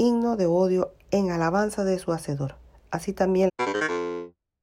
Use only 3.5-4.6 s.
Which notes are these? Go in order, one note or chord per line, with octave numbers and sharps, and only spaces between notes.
B2
G2
G#2
D#3
F2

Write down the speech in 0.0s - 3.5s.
himno de odio en alabanza de su hacedor, así también